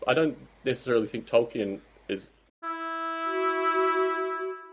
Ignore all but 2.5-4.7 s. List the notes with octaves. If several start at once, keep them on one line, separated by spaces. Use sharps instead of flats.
E4
F#4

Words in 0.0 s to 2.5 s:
I don't necessarily think Tolkien is